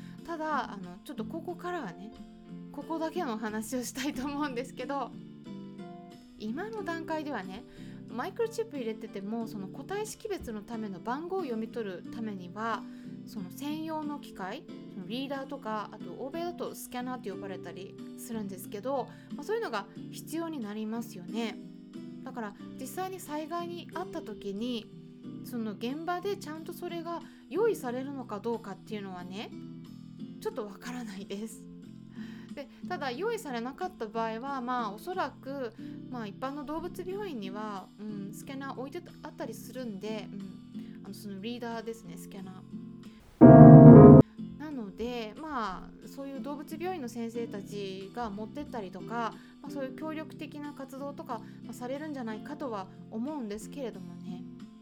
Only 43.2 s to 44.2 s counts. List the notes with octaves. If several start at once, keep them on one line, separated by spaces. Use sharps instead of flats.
D2 C3 D#3 A#3
G1 F2 C3 F3 A#3
G#3